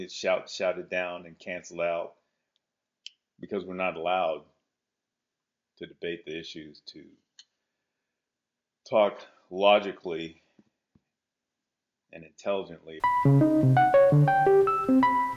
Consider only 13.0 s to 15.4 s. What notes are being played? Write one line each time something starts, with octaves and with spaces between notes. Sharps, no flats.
B5
C#3
D#4
C3
F#5
C#5
D3
G5
G4
E6
C4
B5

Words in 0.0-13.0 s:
gets shout shouted down and canceled out because we're not allowed to debate the issues to talk logically and intelligently